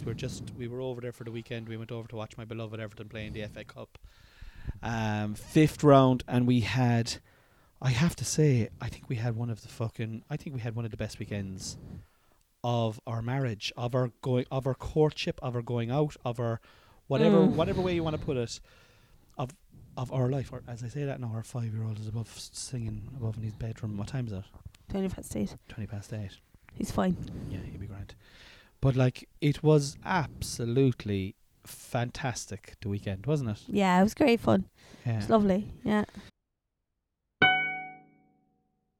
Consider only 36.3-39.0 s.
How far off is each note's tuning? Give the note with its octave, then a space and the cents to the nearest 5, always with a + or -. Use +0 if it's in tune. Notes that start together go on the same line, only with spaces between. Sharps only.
F#5 +20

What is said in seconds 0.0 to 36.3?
We're just we were over there for the weekend. We went over to watch my beloved Everton play in the FA Cup, um, fifth round, and we had. I have to say, I think we had one of the fucking. I think we had one of the best weekends of our marriage, of our going, of our courtship, of our going out, of our whatever, Mm. whatever way you want to put it, of of our life. Or as I say that now, our five year old is above singing above in his bedroom. What time is it? Twenty past eight. Twenty past eight. He's fine. Yeah, he'd be grand. But like, it was absolutely fantastic the weekend, wasn't it? Yeah, it was great fun. Yeah, It's lovely. Yeah.